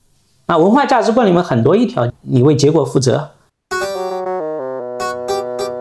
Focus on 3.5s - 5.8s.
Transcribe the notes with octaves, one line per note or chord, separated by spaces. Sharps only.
F#4
G3 G4
F#3
F#3
F#3
D#3
C3
B2
F#4
G4
G4